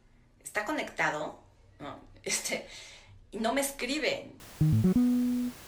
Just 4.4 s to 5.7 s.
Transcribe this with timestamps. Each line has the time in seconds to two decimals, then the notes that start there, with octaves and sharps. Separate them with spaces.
4.61 D#3
4.72 A2
4.84 F#3
4.96 B3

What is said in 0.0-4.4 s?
está conectado, ¿no? Este, no me escribe.